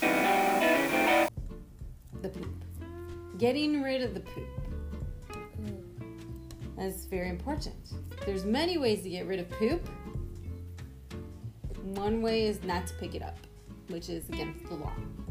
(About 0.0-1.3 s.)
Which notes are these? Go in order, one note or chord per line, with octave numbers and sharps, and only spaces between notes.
C3 E3 G3 B3 D#4
G#2 B2 F#3 G3 F#4 G4
B3 D#4 E4
C#3 E3 C#4
D#3 F3 A3 C4
D#2 E4 D5 D#5 F#5 A#5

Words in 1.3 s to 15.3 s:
the poop, getting rid of the poop. That's very important. There's many ways to get rid of poop. One way is not to pick it up, which is against the law.